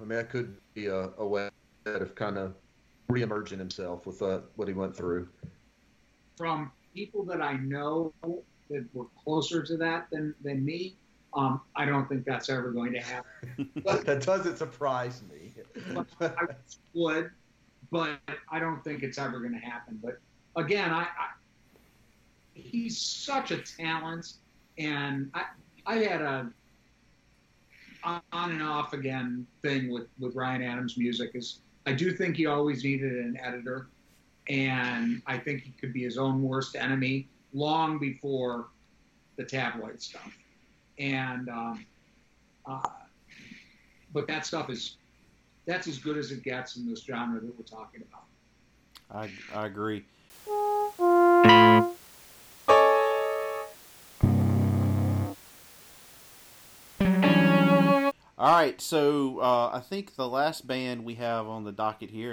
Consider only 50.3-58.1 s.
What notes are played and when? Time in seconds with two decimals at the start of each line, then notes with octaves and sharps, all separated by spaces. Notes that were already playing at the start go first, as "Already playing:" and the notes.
50.49 G#4
51.01 F4
51.45 A2 B5
52.68 A4 C#5 D#5 G#5 D6
54.23 G2 C3 G3 A#3
57.00 F#3 G3
57.24 E3 C#4 D4